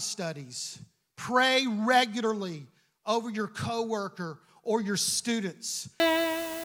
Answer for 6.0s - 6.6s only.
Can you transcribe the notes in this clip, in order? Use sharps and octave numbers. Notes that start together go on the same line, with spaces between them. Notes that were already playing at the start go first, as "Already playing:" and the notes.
Already playing: E4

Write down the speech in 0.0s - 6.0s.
studies. Pray regularly over your coworker or your students.